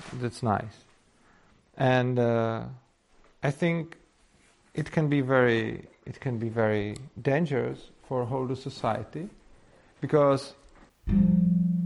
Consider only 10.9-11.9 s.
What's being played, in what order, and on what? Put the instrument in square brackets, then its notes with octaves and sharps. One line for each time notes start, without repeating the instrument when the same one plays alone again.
[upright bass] F3 G3